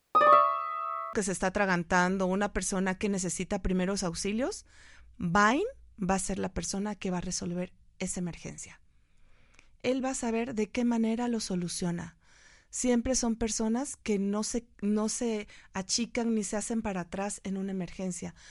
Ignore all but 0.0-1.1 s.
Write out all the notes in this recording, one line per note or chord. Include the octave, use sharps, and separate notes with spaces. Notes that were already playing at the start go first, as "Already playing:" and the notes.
D#6
D5
C#6
E5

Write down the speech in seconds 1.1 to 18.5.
que se está atragantando, una persona que necesita primeros auxilios, Vine va a ser la persona que va a resolver esa emergencia. Él va a saber de qué manera lo soluciona. Siempre son personas que no se, no se achican ni se hacen para atrás en una emergencia.